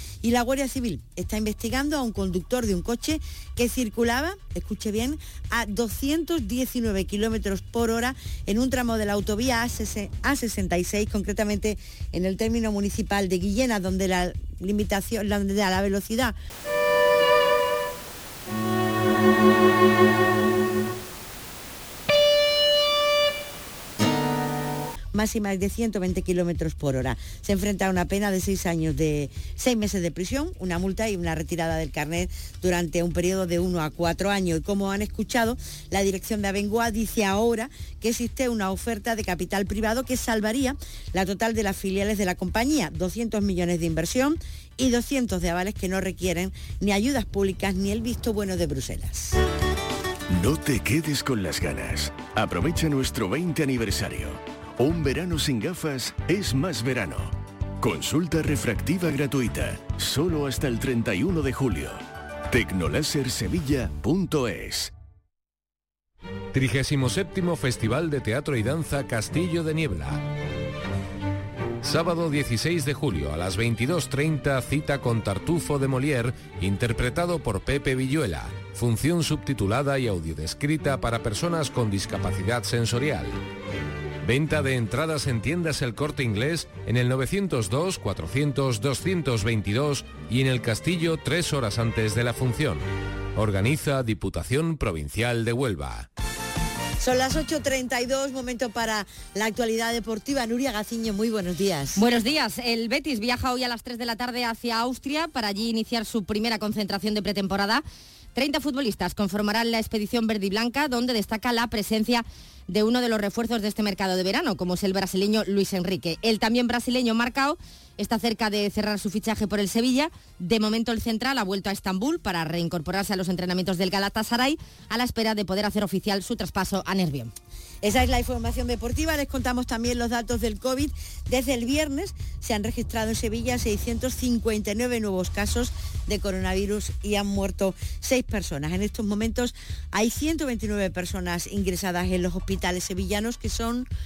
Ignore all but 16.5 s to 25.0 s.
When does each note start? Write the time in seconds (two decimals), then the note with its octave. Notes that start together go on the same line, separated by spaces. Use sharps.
16.68 B4 D5
18.48 A2 F#4
22.09 D5
23.99 D3 A#3 B3 D#4 A#4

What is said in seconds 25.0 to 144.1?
máxima es de 120 kilómetros por hora. Se enfrenta a una pena de seis años de seis meses de prisión, una multa y una retirada del carnet durante un periodo de uno a cuatro años. Y como han escuchado, la dirección de Abengoa dice ahora que existe una oferta de capital privado que salvaría la total de las filiales de la compañía, 200 millones de inversión y 200 de avales que no requieren ni ayudas públicas ni el visto bueno de Bruselas. No te quedes con las ganas. Aprovecha nuestro 20 aniversario. Un verano sin gafas es más verano. Consulta refractiva gratuita, solo hasta el 31 de julio. Tecnolasersevilla.es 37 Festival de Teatro y Danza Castillo de Niebla. Sábado 16 de julio a las 22.30 cita con Tartufo de Molière, interpretado por Pepe Villuela función subtitulada y audiodescrita para personas con discapacidad sensorial. Venta de entradas en tiendas El Corte Inglés en el 902-400-222 y en el Castillo tres horas antes de la función. Organiza Diputación Provincial de Huelva. Son las 8.32, momento para la actualidad deportiva. Nuria Gaciño, muy buenos días. Buenos días. El Betis viaja hoy a las 3 de la tarde hacia Austria para allí iniciar su primera concentración de pretemporada 30 futbolistas conformarán la expedición verde y blanca, donde destaca la presencia de uno de los refuerzos de este mercado de verano, como es el brasileño Luis Enrique. El también brasileño Marcao está cerca de cerrar su fichaje por el Sevilla. De momento el central ha vuelto a Estambul para reincorporarse a los entrenamientos del Galatasaray a la espera de poder hacer oficial su traspaso a Nervión. Esa es la información deportiva. Les contamos también los datos del COVID. Desde el viernes se han registrado en Sevilla 659 nuevos casos de coronavirus y han muerto seis personas. En estos momentos hay 129 personas ingresadas en los hospitales sevillanos, que son